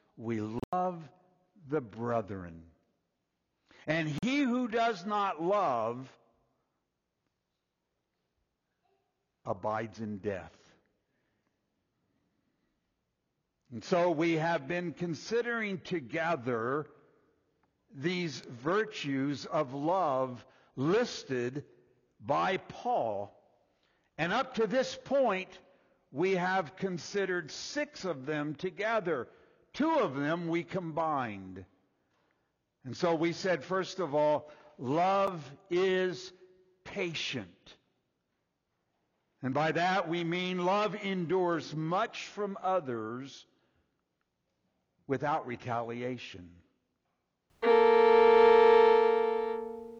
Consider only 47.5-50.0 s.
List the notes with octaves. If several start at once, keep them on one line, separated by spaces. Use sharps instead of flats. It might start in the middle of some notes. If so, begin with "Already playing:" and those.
A#3 A4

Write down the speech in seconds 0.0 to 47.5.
we love the brethren. And he who does not love abides in death. And so we have been considering together these virtues of love listed by Paul. And up to this point, we have considered six of them together. Two of them we combined. And so we said, first of all, love is patient. And by that we mean love endures much from others without retaliation.